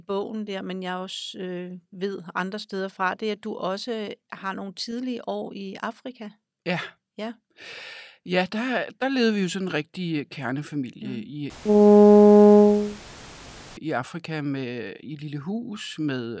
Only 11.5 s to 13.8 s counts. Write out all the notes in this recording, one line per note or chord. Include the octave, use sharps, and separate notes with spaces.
G#3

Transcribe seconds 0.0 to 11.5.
bogen der, men jeg også øh, ved andre steder fra, det er, at du også har nogle tidlige år i Afrika. Ja. Ja. Ja, der, der levede vi jo sådan en rigtig kernefamilie Mm. mm. i,